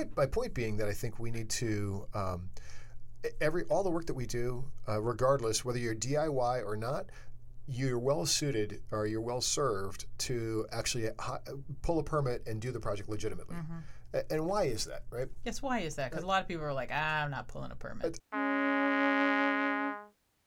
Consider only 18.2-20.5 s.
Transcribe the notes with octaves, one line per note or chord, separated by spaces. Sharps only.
G#3 C#4